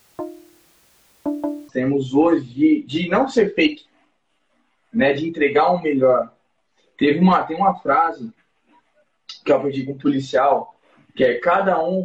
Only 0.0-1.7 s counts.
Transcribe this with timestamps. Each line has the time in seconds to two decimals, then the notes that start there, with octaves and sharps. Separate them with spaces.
0.19 D#4 F4
1.26 D4 E4
1.44 D4 E4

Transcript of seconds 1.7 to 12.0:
temos hoje de, de não ser fake, né? De entregar um melhor. Teve uma, tem uma frase que eu aprendi com um policial, que é cada um